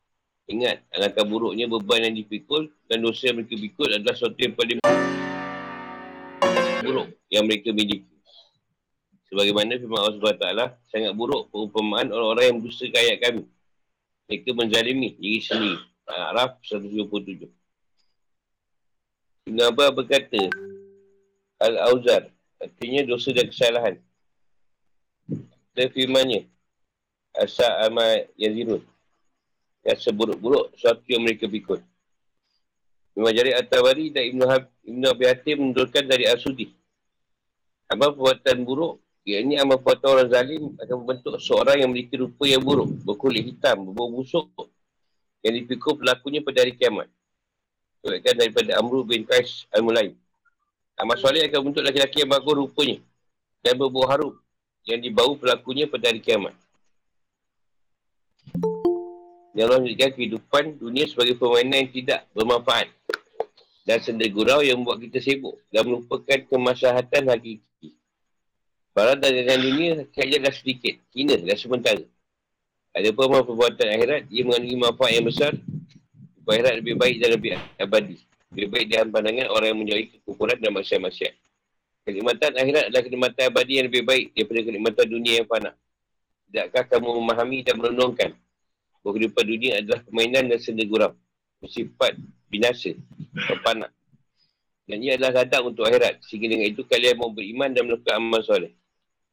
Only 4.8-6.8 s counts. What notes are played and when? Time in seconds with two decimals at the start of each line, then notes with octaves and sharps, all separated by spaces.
4.84 E2 C#3 F#3 D5
6.42 A#1 A#2 F#3 C#5
6.56 C5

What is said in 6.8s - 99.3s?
buruk yang mereka miliki. Sebagaimana firman Allah SWT, sangat buruk perumpamaan orang-orang yang berdusta ayat kami. Mereka menzalimi diri sendiri. Al-Araf 177. Ibn Abbas berkata, Al-Auzar, artinya dosa dan kesalahan. Dan firmannya, Asa Amal Yazirun. Yang seburuk-buruk sesuatu yang mereka pikul. Imam Jari At-Tabari dan Ibn, Hab, Ibn Abi Hatim menurutkan dari Asudi. Amal perbuatan buruk, ini amal perbuatan orang zalim akan membentuk seorang yang memiliki rupa yang buruk, berkulit hitam, berbau busuk, yang dipikul pelakunya pada hari kiamat. Sebabkan daripada Amru bin Qais Al-Mulai. Amal soleh akan membentuk laki-laki yang bagus rupanya dan berbau harum yang dibau pelakunya pada hari kiamat. Yang Allah menjadikan kehidupan dunia sebagai permainan yang tidak bermanfaat dan senda gurau yang membuat kita sibuk dan melupakan kemaslahatan hakiki. Barang dagangan dunia saja dah sedikit, hina dan sementara. Ada pun perbuatan akhirat, ia mengandungi manfaat yang besar. Akhirat lebih baik dan lebih abadi. Lebih baik dalam pandangan orang yang menjauhi kekufuran dan masyarakat-masyarakat. Kenikmatan akhirat adalah kenikmatan abadi yang lebih baik daripada kenikmatan dunia yang panah. Tidakkah kamu memahami dan merenungkan bahawa kehidupan dunia adalah permainan dan senda gurau. Bersifat binasa, terpanak. Dan ia adalah ladang untuk akhirat. Sehingga dengan itu kalian mau beriman dan melakukan amal soleh.